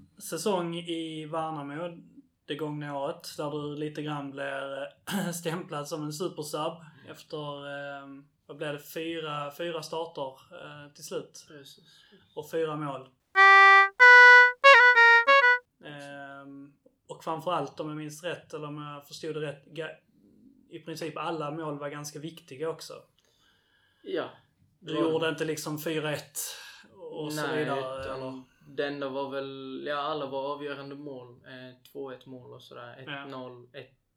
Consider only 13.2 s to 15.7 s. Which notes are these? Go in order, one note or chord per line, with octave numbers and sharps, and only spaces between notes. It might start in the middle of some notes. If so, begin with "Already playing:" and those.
G4
B4
C#5
A#4
B4
A#4
C#5
B4